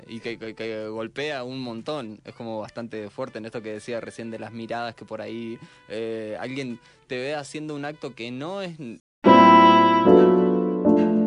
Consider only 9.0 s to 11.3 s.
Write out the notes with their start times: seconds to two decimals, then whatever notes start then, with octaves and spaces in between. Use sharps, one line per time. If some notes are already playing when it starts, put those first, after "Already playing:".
9.24 A#2 G3 C4 E4
10.05 F#3 B3 D4 F4 A4
10.85 F3 A3 D4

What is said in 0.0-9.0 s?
Y que, golpea un montón. Es como bastante fuerte en esto que decía recién de las miradas que por ahí eh, alguien te ve haciendo un acto que no es